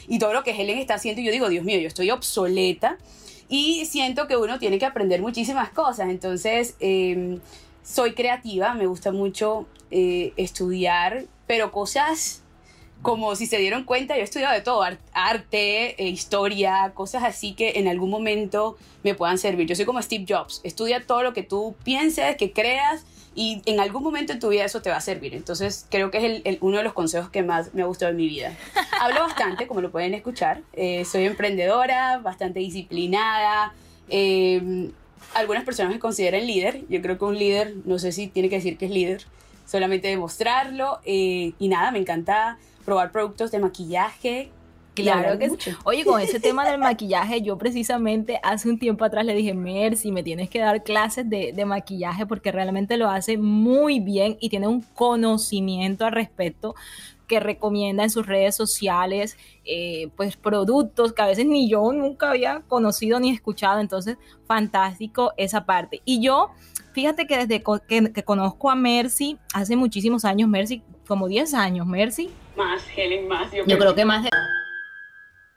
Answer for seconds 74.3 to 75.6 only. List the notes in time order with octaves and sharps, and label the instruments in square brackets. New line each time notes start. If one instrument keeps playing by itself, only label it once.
[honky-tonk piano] G6 G#6